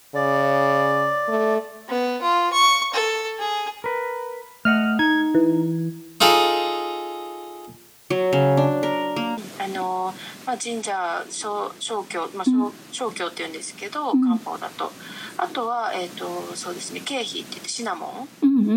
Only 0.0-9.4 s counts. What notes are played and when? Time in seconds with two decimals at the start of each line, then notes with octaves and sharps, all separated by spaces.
0.15 C#3 D5
1.29 A3
1.88 B3
2.22 F4
2.53 C#6
2.94 A4
3.39 G#4
3.84 A#4 B4
4.65 A3 D#5 F#5 F6
4.99 D#4 G#6
5.35 E3
6.21 D#4 F4 G#4 A4
8.10 F#3
8.33 C#3
8.57 D4
8.83 A#4
9.16 A#3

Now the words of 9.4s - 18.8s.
あのまあ神社小小経まあ小小経って言うんですけど、うん。漢方だと、あとはえっ、とそうですね経費って言ってシナモン、うんうんうん。